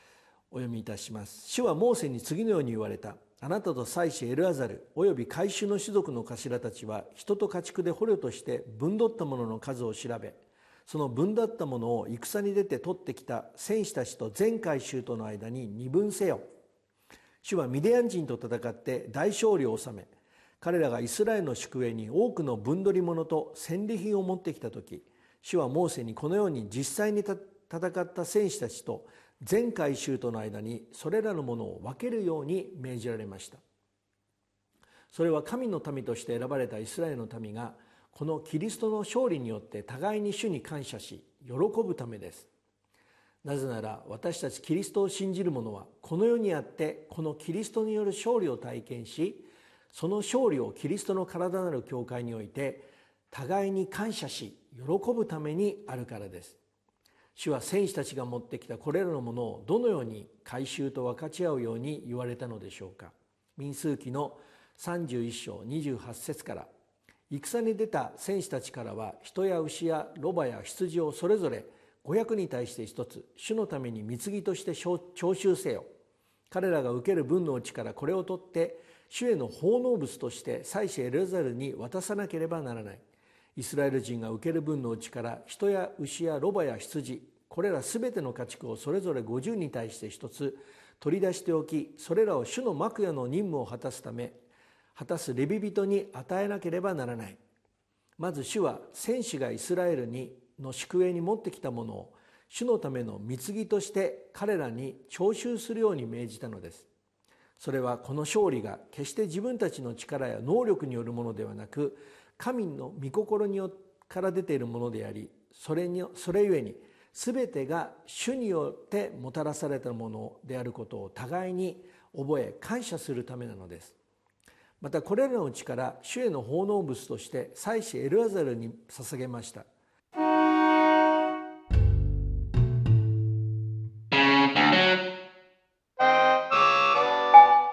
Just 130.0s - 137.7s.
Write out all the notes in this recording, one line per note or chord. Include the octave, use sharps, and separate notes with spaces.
D#4 F#4
G1 D2
B2 A3
A2
C#3
D2
F#3
C5 D#5 G5
C#5 D6 E6
B3 D5 A5
G#5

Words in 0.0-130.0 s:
お読みいたします。主はモーセに次のように言われた。あなたと祭司エルアザルおよび改宗の種族の頭たちは人と家畜で捕虜として分取ったものの数を調べその分だったものを戦に出て取ってきた戦士たちと全回収との間に二分せよ。主はミディアン人と戦って大勝利を収め彼らがイスラエルの宿営に多くの分取り物と戦利品を持ってきた時主はモーセにこのように実際に戦った戦士たちと全回収との間にそれらのものを分けるように命じられました。それは神の民として選ばれたイスラエルの民がこのキリストの勝利によって互いに主に感謝し喜ぶためです。なぜなら私たちキリストを信じる者はこの世にあってこのキリストによる勝利を体験しその勝利をキリストの体なる教会において互いに感謝し喜ぶためにあるからです。主は戦士たちが持ってきたこれらのものをどのように回収と分かち合うように言われたのでしょうか。民数記の 31章28節から。戦に出た戦士たちからは人や牛やロバや羊をそれぞれ 500に対して一つ主のために貢ぎとして徴収せよ。彼らが受ける分のうちからこれを取って主への奉納物として祭司エルザルに渡さなければならない。イスラエル人が受ける分のうちから人や牛やロバや羊これら全ての家畜をそれぞれ50に対して一つ 取り出しておきそれらを主の幕屋の任務を果たすため果たすレビ人に与えなければならない。まず主は戦士がイスラエルにの宿営に持ってきたものを主のための貢ぎとして彼らに徴収するように命じたのです。それはこの勝利が決して自分たちの力や能力によるものではなく神の御心によから出ているものでありそれにそれゆえに全てが主によってもたらされたものであることを互いに覚え感謝するためなのです。またこれらのうちから主への奉納物として祭司エルアザルに捧げました。